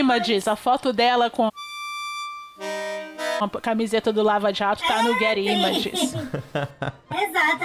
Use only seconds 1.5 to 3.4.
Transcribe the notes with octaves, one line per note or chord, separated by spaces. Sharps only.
D6
G3 D#4
B3 D#4 E4